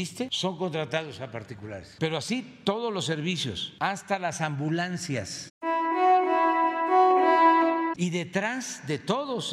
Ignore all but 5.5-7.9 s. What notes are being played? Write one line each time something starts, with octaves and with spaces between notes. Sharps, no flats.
E4
F#4
E4
F#4
E4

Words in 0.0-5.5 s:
ISTE son contratados a particulares. Pero así todos los servicios, hasta las ambulancias.